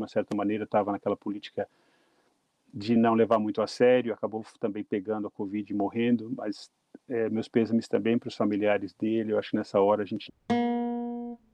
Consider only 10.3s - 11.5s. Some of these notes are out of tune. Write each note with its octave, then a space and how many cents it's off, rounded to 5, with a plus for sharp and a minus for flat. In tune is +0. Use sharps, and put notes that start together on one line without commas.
A#3 +40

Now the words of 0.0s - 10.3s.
uma certa maneira estava naquela política de não levar muito a sério, acabou também pegando a Covid e morrendo, mas é, meus pêsames também para os familiares dele, eu acho que nessa hora a gente